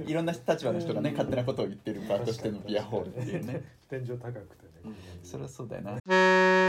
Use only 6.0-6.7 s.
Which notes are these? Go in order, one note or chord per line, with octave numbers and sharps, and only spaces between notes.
F#3